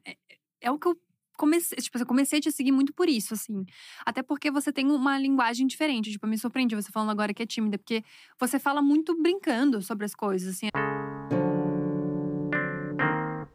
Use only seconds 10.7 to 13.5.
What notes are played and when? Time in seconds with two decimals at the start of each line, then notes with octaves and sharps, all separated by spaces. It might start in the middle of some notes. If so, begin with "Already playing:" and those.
10.75 C#3 G#3 A4
11.31 D3 F3 F#3
12.53 C4 D4
12.99 D#3 A#3 C4